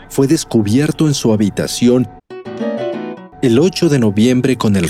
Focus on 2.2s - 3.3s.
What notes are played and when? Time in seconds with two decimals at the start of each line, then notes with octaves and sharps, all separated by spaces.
2.30 F#4
2.45 E2 A2 G3 F#4
2.59 A3 A#3 C#4 A#4 D5 D#5
2.77 F4 F#4 G#4 D5 E5 F#5
2.92 E3 A3 B3 D#4 F4 F#4
3.17 F#3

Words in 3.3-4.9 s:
el 8 de noviembre con el